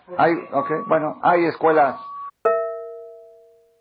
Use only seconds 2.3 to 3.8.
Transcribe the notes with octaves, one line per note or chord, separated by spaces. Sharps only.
A#4 E5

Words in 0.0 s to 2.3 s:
Hay, okay, bueno, hay escuelas